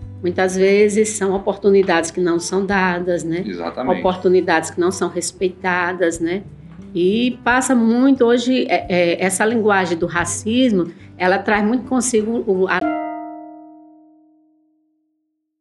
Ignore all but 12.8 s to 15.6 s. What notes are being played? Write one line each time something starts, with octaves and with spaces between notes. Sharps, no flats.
D#4 E5 F5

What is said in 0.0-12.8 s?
Muitas vezes são oportunidades que não são dadas, né? Exatamente. Oportunidades que não são respeitadas, né? E passa muito hoje é, é, essa linguagem do racismo, ela traz muito consigo a